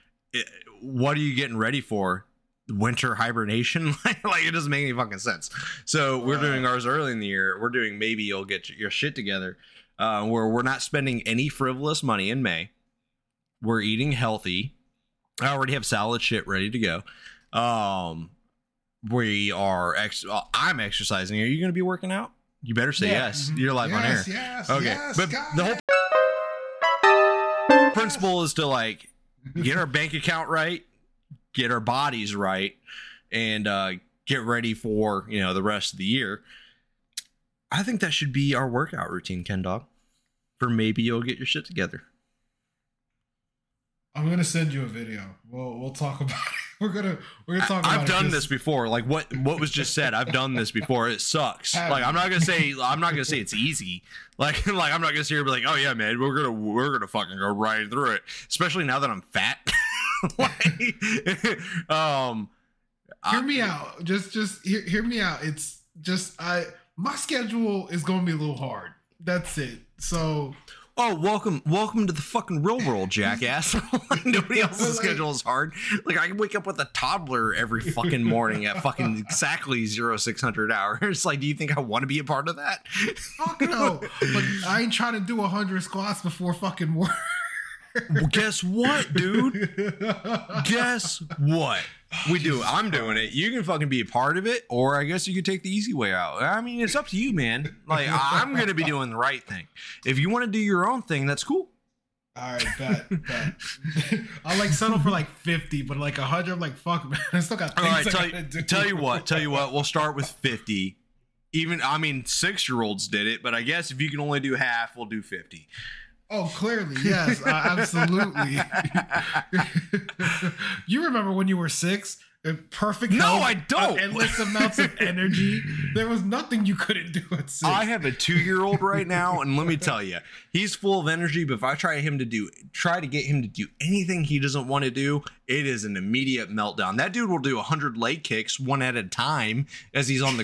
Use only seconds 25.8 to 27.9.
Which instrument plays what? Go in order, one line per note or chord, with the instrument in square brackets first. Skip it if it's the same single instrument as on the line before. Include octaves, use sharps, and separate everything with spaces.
[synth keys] C#5 F#5 E6
C5 D#5
C#5 E5 B5
G4 D#5 A5 D#6 E6
C#4 D4 C5 A5